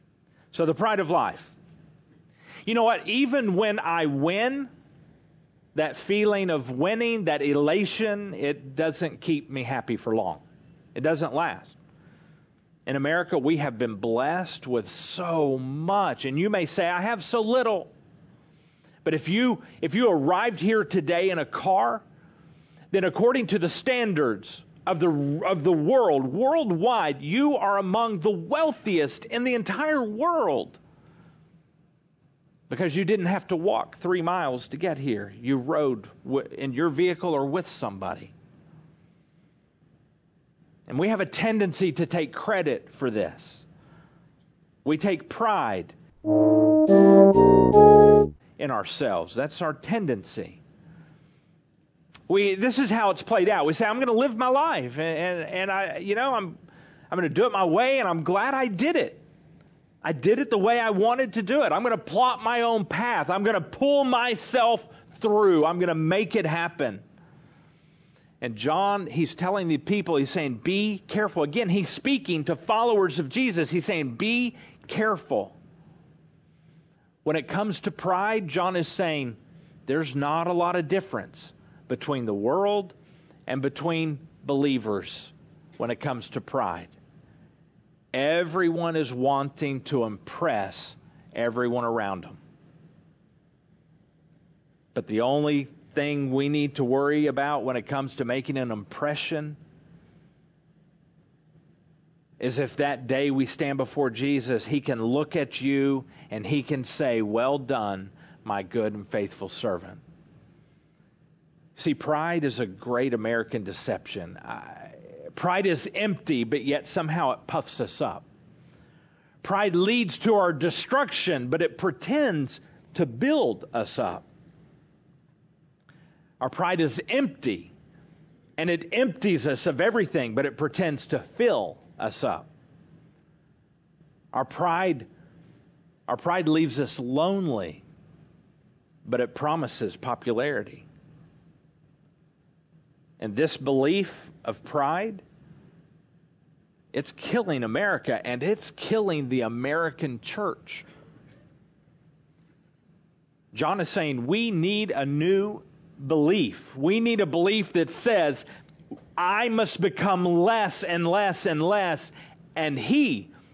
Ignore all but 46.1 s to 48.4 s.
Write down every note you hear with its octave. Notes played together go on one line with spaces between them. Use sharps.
A2 D#4
G3 G#3 A#3 E4 D5
B1 F#4 G4 D5 A#5
D2 G#4 D#5 G#5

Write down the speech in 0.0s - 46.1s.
So, the pride of life. You know what? Even when I win, that feeling of winning, that elation, it doesn't keep me happy for long. It doesn't last. In America, we have been blessed with so much. And you may say, I have so little. But if you, if you arrived here today in a car then according to the standards of the, of the world, worldwide, you are among the wealthiest in the entire world. Because you didn't have to walk three miles to get here. You rode in your vehicle or with somebody. And we have a tendency to take credit for this. We take pride